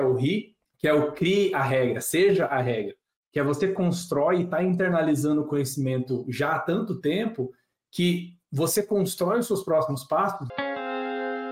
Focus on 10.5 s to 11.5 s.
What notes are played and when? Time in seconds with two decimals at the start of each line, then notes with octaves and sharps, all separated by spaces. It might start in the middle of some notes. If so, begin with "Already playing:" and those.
Already playing: G#4 C5 F5
10.58 C#4
10.76 C4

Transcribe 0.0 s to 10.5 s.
o RI, que é o crie a regra, seja a regra, que é você constrói e está internalizando o conhecimento já há tanto tempo que você constrói os seus próximos passos,